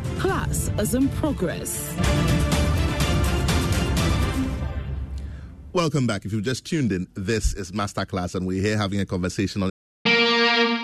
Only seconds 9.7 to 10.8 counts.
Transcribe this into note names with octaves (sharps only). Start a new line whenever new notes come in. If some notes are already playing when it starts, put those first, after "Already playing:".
A#3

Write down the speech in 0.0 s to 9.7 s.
class is in progress. Welcome back. If you've just tuned in, this is Masterclass, and we're here having a conversation on